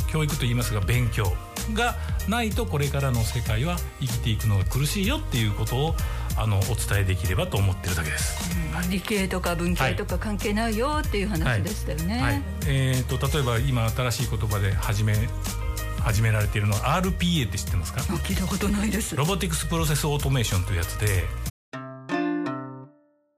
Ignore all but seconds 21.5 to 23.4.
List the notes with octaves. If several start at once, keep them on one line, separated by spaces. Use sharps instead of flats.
C3
F3 D4 F4
C3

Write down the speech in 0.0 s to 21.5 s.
教育と言いますが勉強がないとこれからの世界は生きていくのが苦しいよっていうことをあのお伝えできればと思ってるだけです、うん、理系とか文系とか関係ないよっていう話でしたよね、はい。はい、えーと、と例えば今新しい言葉で始め 始められているのは RPA って知ってますか？聞いたことないです。ロボティクスプロセスオートメーションというやつで